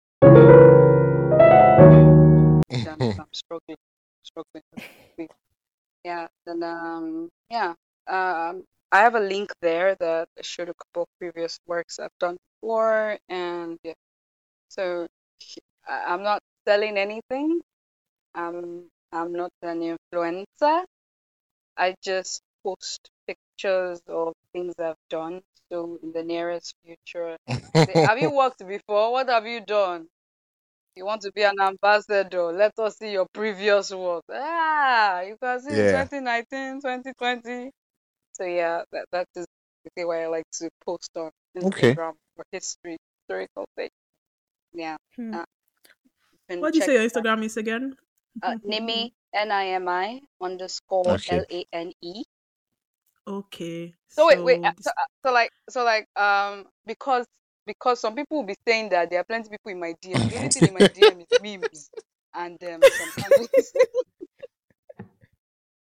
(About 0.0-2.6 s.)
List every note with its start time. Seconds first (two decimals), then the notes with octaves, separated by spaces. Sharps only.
0.22 C#2 C#3 E3 C#5
0.35 A#4
0.44 C#5
0.49 B4
1.31 D#5
1.40 E5
1.51 F#5
1.59 E5
1.78 D#2 D#3 F#3 C#5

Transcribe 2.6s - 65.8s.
good dancer. I'm struggling, struggling. Yeah, then um, yeah, um, I have a link there that showed a couple of previous works I've done before, and yeah, so I'm not selling anything. I'm I'm not an influencer. I just post pictures of things I've done. So in the nearest future, say, have you worked before? What have you done? You want to be an ambassador? Let us see your previous work. Ah, you can see Yeah. 2019, 2020. So yeah, that that is basically why I like to post on Okay. Instagram for history, historical things. Yeah. Hmm. Uh, what do you say your. Instagram is again? Uh, Nimi N I M I underscore L A N E. Okay. So wait, wait. uh, So, uh, so like, so like, um, because because some people will be saying that there are plenty of people in my DM. The only thing in my DM is memes and um, some handles.